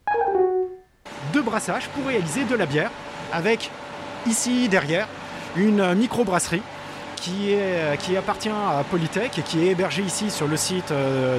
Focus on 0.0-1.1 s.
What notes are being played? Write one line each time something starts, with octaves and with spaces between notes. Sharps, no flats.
G#5
A#4
G5
G4
F#4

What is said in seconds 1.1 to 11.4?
de brassage pour réaliser de la bière, avec ici derrière une microbrasserie qui, est, qui appartient à Polytech et qui est hébergée ici sur le site euh,